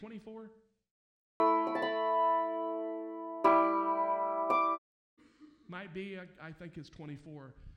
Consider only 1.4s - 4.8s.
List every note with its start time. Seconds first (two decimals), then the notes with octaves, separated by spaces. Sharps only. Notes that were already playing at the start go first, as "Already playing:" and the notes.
Already playing: A3 E4 E6
1.67 B5
1.75 A5
1.82 B5
3.44 G3 E4
4.50 D6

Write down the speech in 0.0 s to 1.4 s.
24?